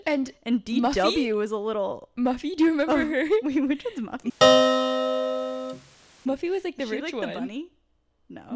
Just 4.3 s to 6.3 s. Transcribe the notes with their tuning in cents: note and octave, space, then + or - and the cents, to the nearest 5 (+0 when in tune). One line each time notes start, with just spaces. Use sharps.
C4 -20 D#5 +0